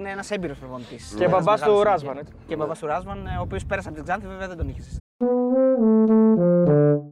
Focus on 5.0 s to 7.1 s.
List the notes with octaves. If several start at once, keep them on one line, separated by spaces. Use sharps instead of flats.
B3
C4
A3
A3
F3
D3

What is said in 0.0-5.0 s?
είναι ένας έμπειρος προπονητής. Και μπαμπάς του Ράσμαν, έτσι. Και μπαμπάς του Ράσμαν, ε, ο οποίος πέρασε από την Ξάνθη, βέβαια δεν τον είχες εσύ